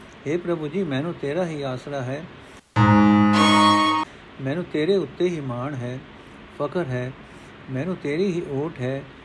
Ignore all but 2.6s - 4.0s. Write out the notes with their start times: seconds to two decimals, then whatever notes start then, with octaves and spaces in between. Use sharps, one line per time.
2.76 G#2
3.33 D#4 C#6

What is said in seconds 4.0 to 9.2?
ਮੈਨੂੰ ਤੇਰੇ ਉੱਤੇ ਹੀ ਮਾਣ ਹੈ ਫਕਰ ਹੈ, ਮੈਨੂੰ ਤੇਰੀ ਹੀ ਓਟ ਹੈ।